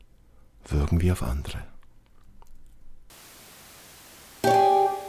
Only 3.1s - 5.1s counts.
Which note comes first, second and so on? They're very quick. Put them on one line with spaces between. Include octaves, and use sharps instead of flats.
G4 C#5 D5 G#4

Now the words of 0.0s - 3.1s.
wirken wir auf andere.